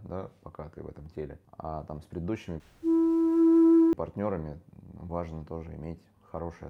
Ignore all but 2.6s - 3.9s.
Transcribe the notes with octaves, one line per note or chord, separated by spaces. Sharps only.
E4